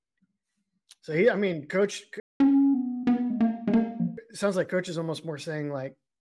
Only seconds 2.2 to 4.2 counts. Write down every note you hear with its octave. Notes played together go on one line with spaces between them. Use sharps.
C#4
B3
B3
G#3
A#3
G#3
A#3
F3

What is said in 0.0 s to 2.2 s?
So he, I mean, coach